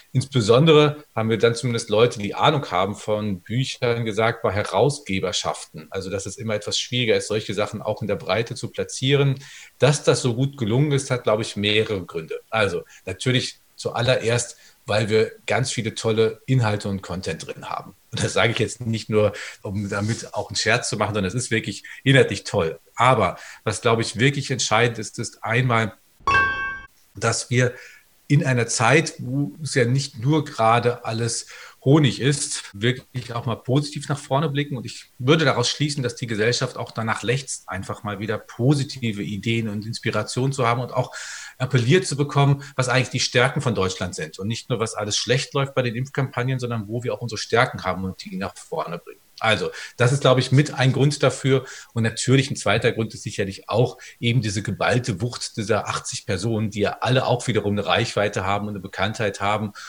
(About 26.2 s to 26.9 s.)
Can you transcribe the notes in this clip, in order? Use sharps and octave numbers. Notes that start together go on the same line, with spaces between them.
C#6 G6 E7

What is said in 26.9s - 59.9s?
dass wir in einer Zeit, wo es ja nicht nur gerade alles Honig ist, wirklich auch mal positiv nach vorne blicken. Und ich würde daraus schließen, dass die Gesellschaft auch danach lechzt, einfach mal wieder positive Ideen und Inspiration zu haben und auch appelliert zu bekommen, was eigentlich die Stärken von Deutschland sind. Und nicht nur, was alles schlecht läuft bei den Impfkampagnen, sondern wo wir auch unsere Stärken haben und die nach vorne bringen. Also, das ist, glaube ich, mit ein Grund dafür. Und natürlich ein zweiter Grund ist sicherlich auch eben diese geballte Wucht dieser 80 Personen, die ja alle auch wiederum eine Reichweite haben und eine Bekanntheit haben.